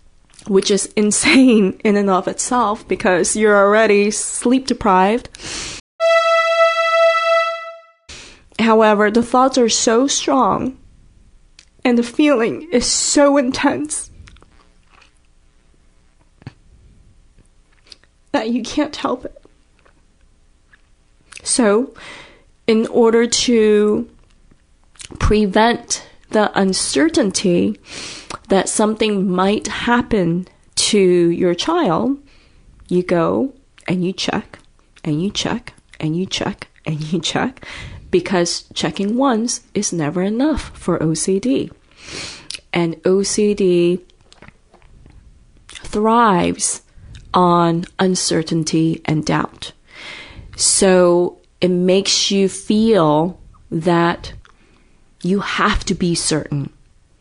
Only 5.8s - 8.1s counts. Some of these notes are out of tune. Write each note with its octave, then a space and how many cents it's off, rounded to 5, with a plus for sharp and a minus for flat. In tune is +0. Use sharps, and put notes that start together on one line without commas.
E5 +5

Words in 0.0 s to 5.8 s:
which is insane in and of itself because you're already sleep deprived.